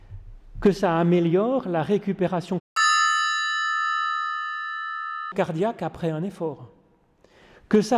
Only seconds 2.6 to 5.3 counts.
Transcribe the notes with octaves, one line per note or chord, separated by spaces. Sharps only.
D#6 E6 A6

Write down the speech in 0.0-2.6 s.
que ça améliore la récupération